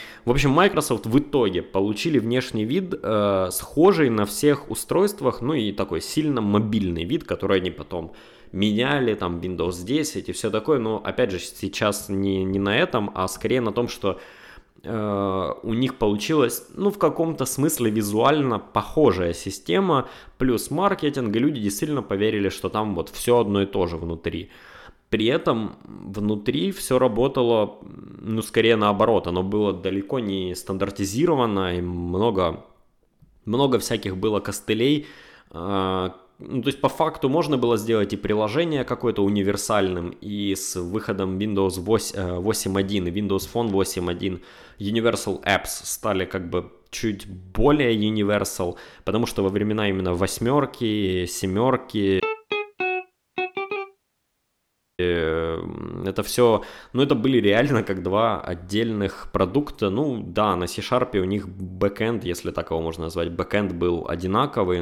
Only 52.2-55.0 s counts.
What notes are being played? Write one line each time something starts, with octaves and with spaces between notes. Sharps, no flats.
A4
G#4
F#4
F#4
G4
G#4
G4